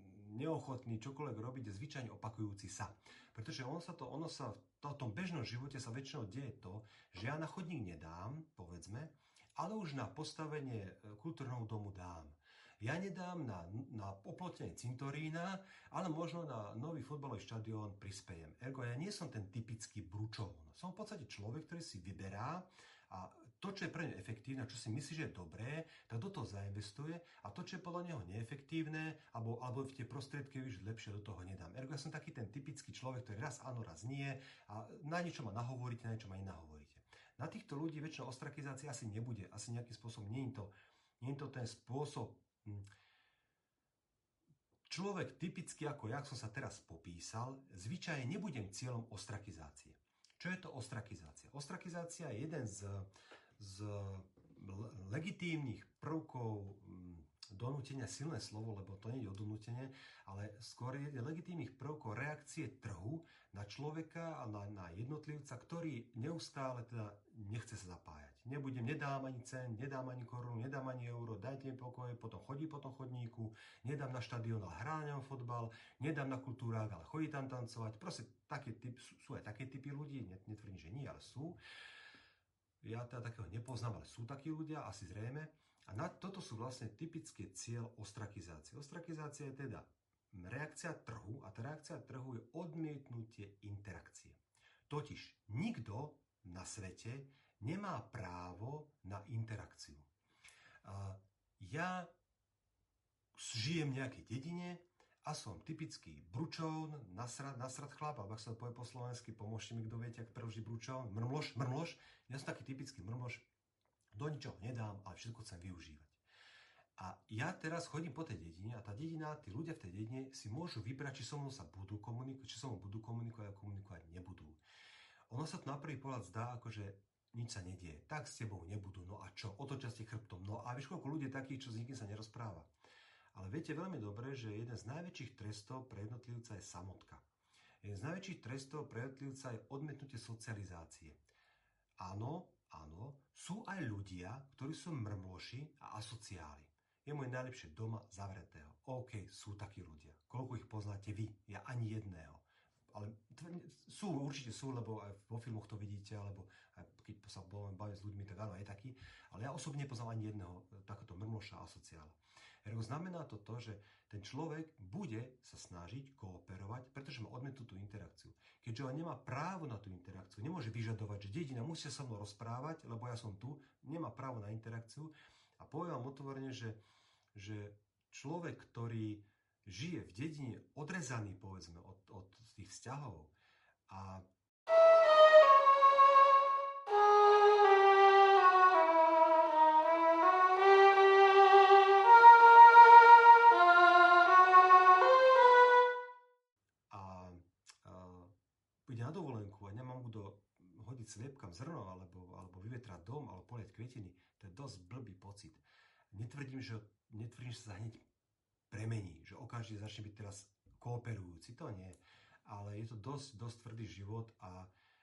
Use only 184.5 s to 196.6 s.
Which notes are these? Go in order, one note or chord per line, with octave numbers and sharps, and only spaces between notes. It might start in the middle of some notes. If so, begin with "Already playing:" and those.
E5
D#5
C#5
G#4
G4
F#4
E4
D#4
E4
F#4
G4
G4
A#4
A#4
F4
F#4
C5
B4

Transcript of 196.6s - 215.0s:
a, a bude na dovolenku a nemám kto hodiť sliepkam zrno alebo, alebo vyvetrať dom alebo poliať kvietiny, to je dosť blbý pocit. Netvrdím, že, netvrdím, že sa hneď premení, že okamžite začne byť teraz kooperujúci, to nie. Ale je to dosť, dosť tvrdý život a,